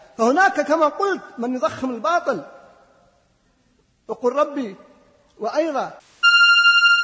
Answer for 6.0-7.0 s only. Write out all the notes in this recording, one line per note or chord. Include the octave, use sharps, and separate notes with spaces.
F6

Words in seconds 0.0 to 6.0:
فهناك كما قلت من يضخم الباطل. يقول ربي وأيضا